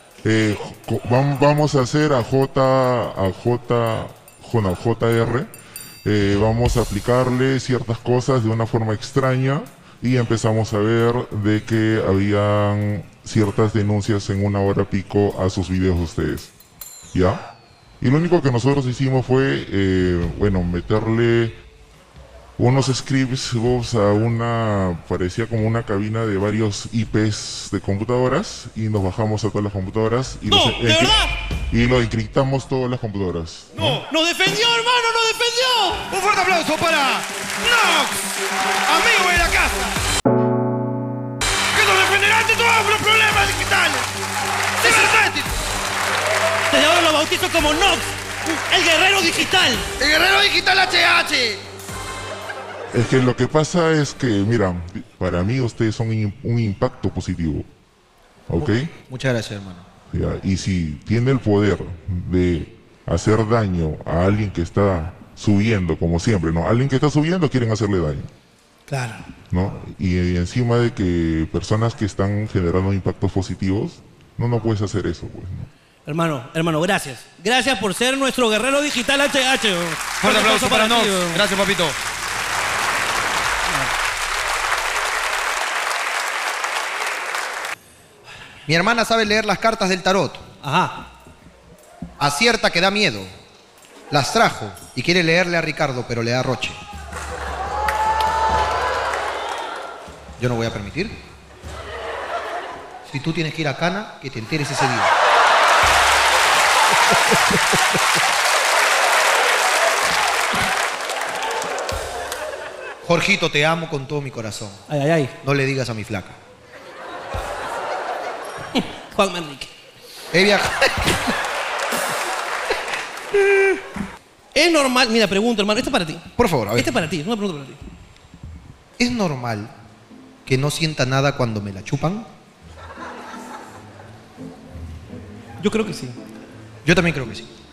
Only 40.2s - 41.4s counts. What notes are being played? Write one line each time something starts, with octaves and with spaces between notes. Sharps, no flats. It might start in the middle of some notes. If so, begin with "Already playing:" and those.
B2 A3 C#4 F#4